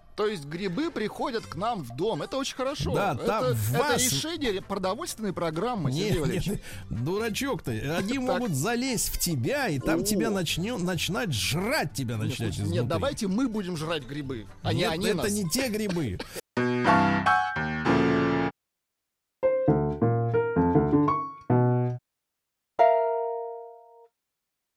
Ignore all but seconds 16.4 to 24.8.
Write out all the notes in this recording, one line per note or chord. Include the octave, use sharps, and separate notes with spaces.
B2
C2 G2 E3 F5 A5 C#6
F#5 G#5 C#6 E6 G6
D#2
D2 A#2 C#3 F3 A3
C5
D2
A#2
A#4
F2
D2
D3
C#6
B2
A#4 E5 F5 A#5